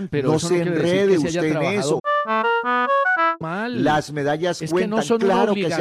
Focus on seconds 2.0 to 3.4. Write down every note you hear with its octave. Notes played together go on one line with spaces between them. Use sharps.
D5
A3
A#4
B3
C#5
F#5
E4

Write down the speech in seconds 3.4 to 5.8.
Mal. Las medallas es cuentan, que no son claro una obligación.